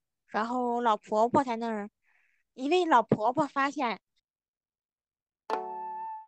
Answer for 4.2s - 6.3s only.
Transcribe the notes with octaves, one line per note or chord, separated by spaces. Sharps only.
F#3 A3 A5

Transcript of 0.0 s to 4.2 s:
然后老婆婆在那儿，因为老婆婆发现